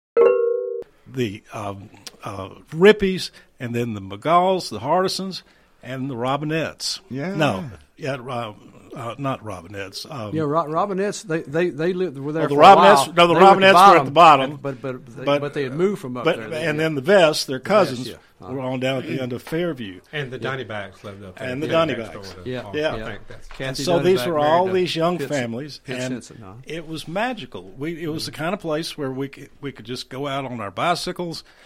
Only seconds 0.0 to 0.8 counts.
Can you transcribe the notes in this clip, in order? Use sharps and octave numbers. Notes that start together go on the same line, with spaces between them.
G4 A#4 B4